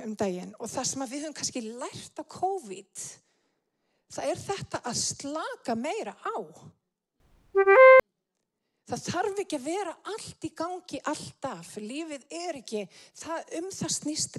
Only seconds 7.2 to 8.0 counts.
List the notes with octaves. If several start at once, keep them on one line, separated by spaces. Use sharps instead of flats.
G4
G4
C5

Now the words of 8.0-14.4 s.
Það þarf ekki að vera allt í gangi alltaf. Lífið er ekki, það, um það snýst